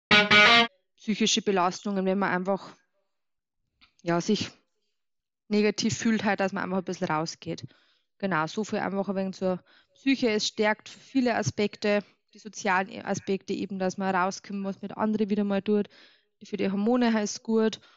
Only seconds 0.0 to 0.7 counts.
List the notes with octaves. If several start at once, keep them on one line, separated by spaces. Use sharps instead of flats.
G#3
G#3
A#3